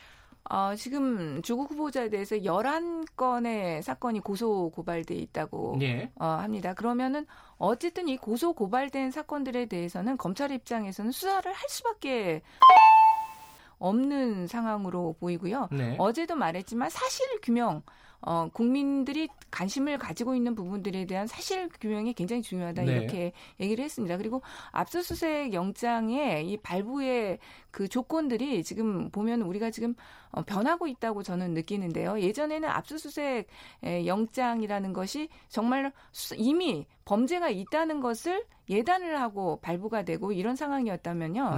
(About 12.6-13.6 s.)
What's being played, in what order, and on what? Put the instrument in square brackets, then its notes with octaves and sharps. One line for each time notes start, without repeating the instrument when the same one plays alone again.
[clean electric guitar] C6
F#5
A5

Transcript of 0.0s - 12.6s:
어, 지금 조국 후보자에 대해서 11건의 사건이 고소 고발돼 있다고 예. 어, 합니다. 그러면은 어쨌든 이 고소 고발된 사건들에 대해서는 검찰 입장에서는 수사를 할 수밖에